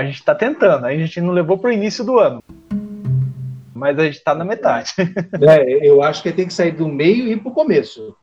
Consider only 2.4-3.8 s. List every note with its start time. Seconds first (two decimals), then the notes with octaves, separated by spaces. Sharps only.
2.49 E4
2.71 G#3
3.05 F#2 C3
3.21 F#3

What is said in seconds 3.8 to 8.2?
mas a gente está na metade. É, eu acho que tem que sair do meio e ir para o começo,